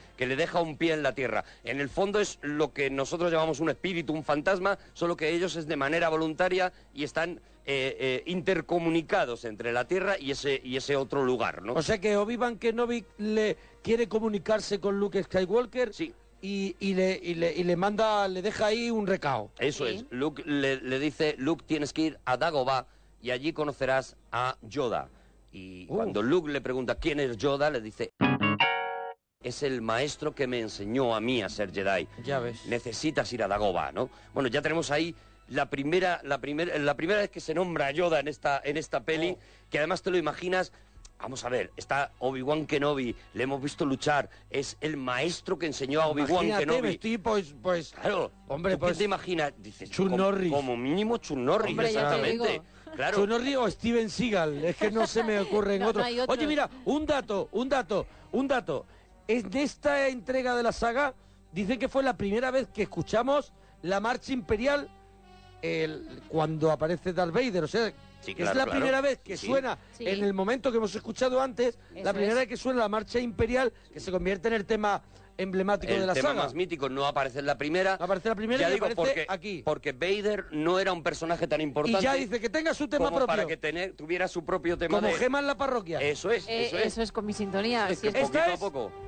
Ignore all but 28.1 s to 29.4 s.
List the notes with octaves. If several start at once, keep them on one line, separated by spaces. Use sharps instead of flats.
C2 G2 C#3 G3 B3 G#5
G#2 D3 C#5
A#4 C5 C#5 F#5 G5 A#5